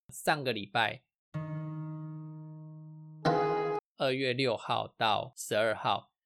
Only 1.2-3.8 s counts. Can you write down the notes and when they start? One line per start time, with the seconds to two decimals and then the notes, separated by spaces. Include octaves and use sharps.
1.34 D#3
3.25 D#3 E4 F4 G#4 B4